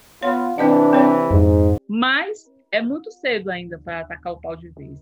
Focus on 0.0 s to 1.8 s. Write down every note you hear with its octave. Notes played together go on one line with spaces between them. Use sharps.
B3 F4 C#5
C3 E3 C4 D4 B4 D#5 F#5
C4 C#5
F2 G#2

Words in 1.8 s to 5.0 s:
Mas é muito cedo ainda para atacar o pau de vez.